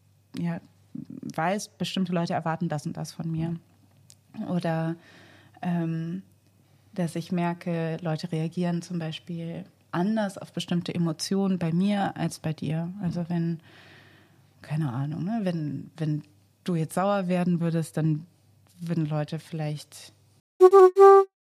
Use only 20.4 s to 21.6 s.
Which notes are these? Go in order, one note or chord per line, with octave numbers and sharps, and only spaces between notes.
F#4
G4
F#4
G4